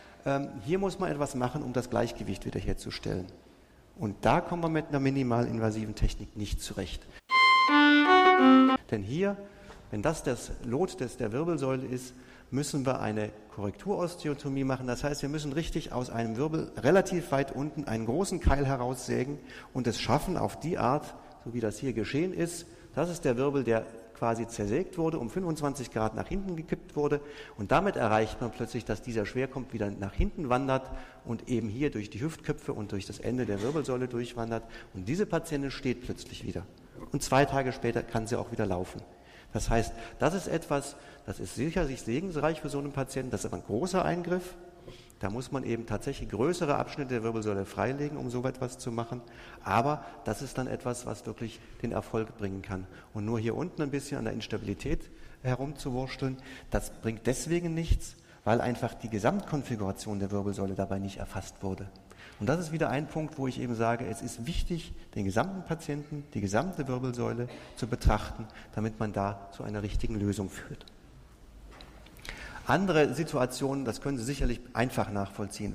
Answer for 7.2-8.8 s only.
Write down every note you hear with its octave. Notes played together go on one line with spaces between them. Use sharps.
C6
D4
F#4
C4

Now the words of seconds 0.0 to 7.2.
ähm, hier muss man etwas machen, um das Gleichgewicht wiederherzustellen. Und da kommen wir mit einer minimalinvasiven Technik nicht zurecht.